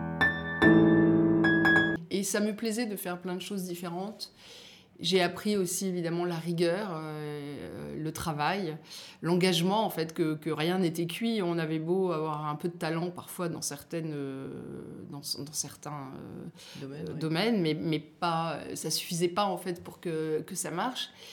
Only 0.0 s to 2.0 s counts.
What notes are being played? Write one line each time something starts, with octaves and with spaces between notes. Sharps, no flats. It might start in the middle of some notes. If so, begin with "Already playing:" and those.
Already playing: E2 G#3
A6
A1 G#2 E3 A3 A6
G#6
G#6
G#6